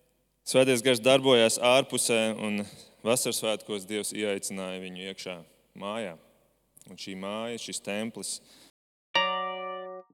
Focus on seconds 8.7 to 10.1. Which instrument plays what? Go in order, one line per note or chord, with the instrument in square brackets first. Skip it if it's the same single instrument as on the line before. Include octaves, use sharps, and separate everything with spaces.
[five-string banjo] F#3 [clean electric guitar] D5 [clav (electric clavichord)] A#5 [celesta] D6 A#6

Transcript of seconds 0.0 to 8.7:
Svētais gars darbojās ārpusē, un vasaras svētkos Dievs ieaicināja viņu iekšā mājā. Un šī māja, šis templis,